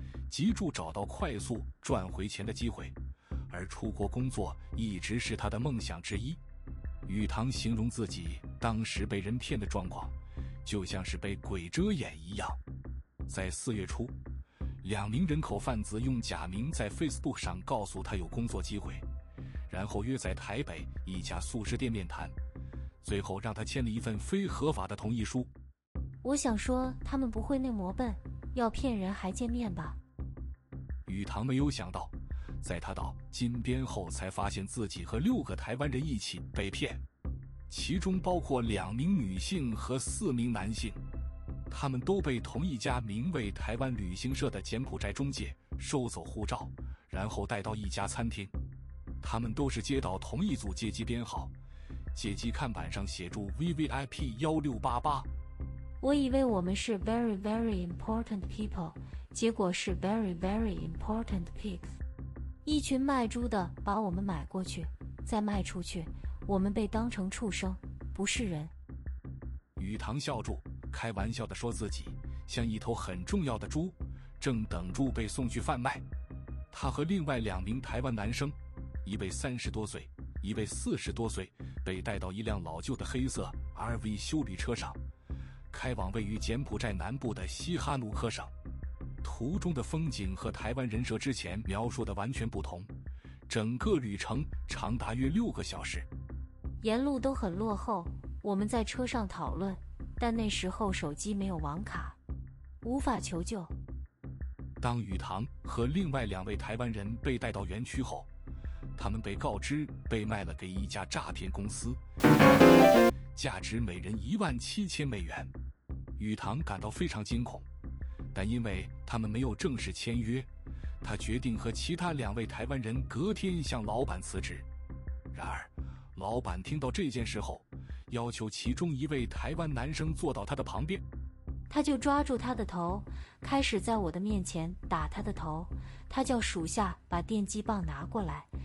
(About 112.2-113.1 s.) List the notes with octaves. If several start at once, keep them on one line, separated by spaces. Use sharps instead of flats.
B2 D3 D#3 A3
G#1 D2 G2 C#4 C5 C#6
E3 F#3 C4 D4 F4 G#4
D5 E5 G5
A#3 F4 C5